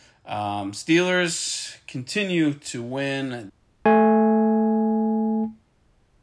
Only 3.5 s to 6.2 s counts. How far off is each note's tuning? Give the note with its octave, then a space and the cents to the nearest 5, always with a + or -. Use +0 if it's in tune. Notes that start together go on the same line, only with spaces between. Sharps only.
A3 +0 G#5 +0